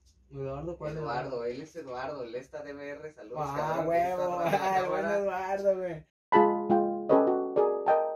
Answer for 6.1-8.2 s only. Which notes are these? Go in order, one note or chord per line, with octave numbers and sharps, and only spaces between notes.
G#3 F4 G#4 A5 B5
G#3 F4 G5
C#4 G4 A4 B4 C#5 D#5
F#4
F#4 G#4 A#4 D5
A#4 D#5 G5 A5